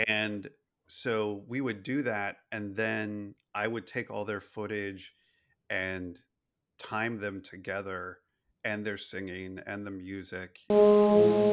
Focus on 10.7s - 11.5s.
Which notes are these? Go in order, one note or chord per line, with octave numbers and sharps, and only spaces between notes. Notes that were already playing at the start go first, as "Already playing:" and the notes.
Already playing: G#3
A2 F3 G#3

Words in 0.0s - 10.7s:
and so we would do that and then i would take all their footage and time them together and their singing and the music